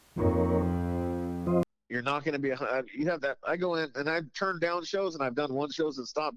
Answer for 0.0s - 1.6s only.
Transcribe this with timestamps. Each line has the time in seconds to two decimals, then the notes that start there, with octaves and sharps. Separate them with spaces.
0.16 F2 F3 A#3 D#4 A#4 C#5
1.46 F3 C4 F4 C5 D#5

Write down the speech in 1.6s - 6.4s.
you're not going to be, a- you have that. I go in and I've turned down shows, and I've done one shows and stopped